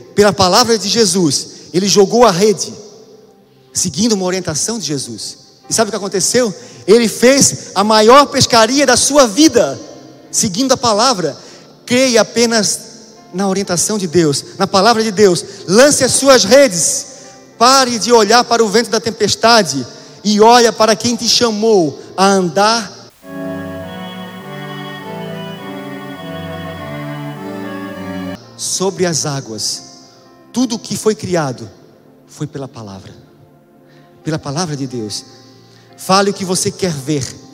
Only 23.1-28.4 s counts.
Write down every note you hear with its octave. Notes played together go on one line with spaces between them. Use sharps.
F#2 E3 G3 C#4 E4
A2 F#3 B3 F#4
D3 G3 D4 F#4
A2 E3 G3 B3 A4
B4
C#3 G3 D4 F#4
F#2 E3 B3
D3 A3 D4
A2 G3 D4 A4
C#5
G2 F#3 C#4 D5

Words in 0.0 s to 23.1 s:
pela palavra de Jesus, ele jogou a rede, seguindo uma orientação de Jesus. E sabe o que aconteceu? Ele fez a maior pescaria da sua vida, seguindo a palavra. Creia apenas na orientação de Deus, na palavra de Deus. Lance as suas redes. Pare de olhar para o vento da tempestade e olha para quem te chamou a andar